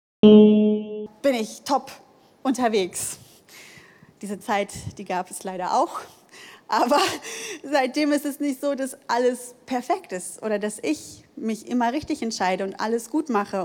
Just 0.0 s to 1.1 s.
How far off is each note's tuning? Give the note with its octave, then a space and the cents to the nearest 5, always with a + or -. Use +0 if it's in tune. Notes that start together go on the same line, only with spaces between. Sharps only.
G#3 +35